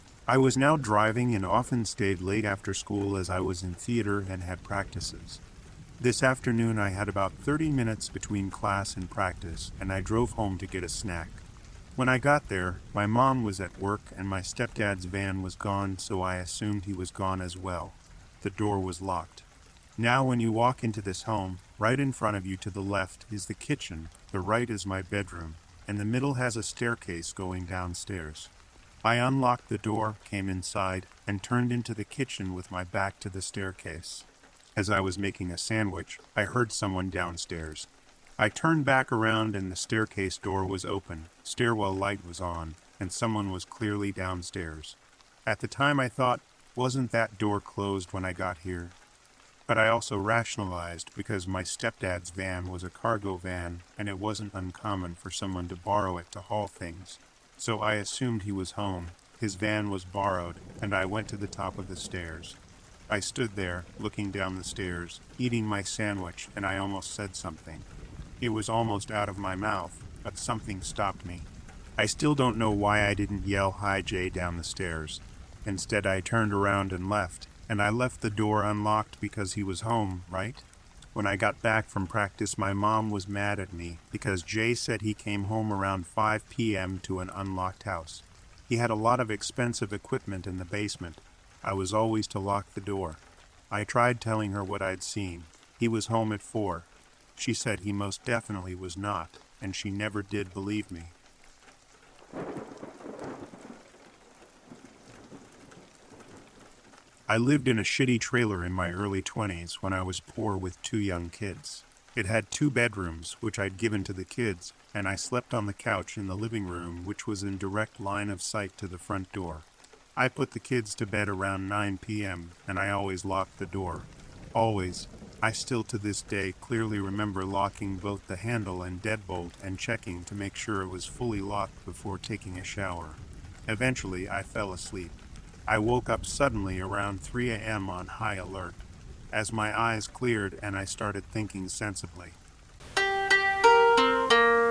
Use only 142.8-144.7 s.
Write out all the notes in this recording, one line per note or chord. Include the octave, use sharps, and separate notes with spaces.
G4
G4
A#4
C4
A#3